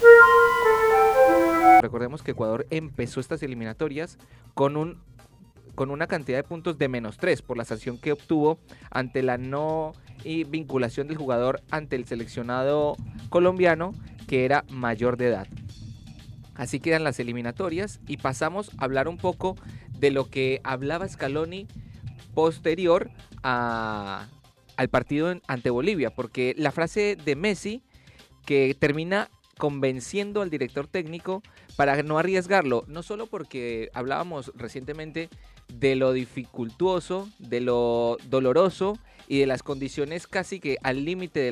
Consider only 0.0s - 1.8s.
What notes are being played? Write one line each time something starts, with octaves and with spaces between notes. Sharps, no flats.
A#4
C6
B5
A4
A4
G5
C5
E4
F#5